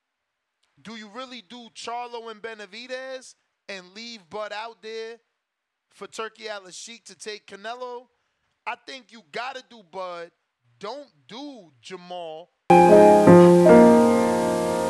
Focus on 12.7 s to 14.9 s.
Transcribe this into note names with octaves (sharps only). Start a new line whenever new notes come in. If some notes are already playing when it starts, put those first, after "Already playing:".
Already playing: F3 G5 G#5
G#3 D#4
F3
A#3 D#4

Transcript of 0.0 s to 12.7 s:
do you really do Charlo and Benavidez and leave Bud out there for Turki Al Sheik to take Canelo? I think you gotta do Bud. Don't do Jermall.